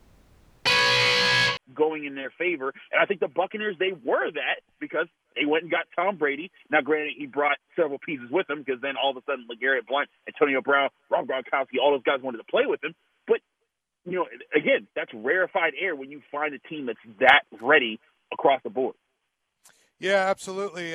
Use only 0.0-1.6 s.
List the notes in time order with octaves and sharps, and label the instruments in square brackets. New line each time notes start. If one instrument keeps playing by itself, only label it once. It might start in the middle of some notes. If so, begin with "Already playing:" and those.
[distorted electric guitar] B4 C#5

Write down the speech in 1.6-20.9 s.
going in their favor. And I think the Buccaneers, they were that because they went and got Tom Brady. Now, granted, he brought several pieces with him because then all of a sudden, LeGarrette Blount, Antonio Brown, Rob Gronkowski, all those guys wanted to play with him. But, you know, again, that's rarefied air when you find a team that's that ready across the board. Yeah, absolutely.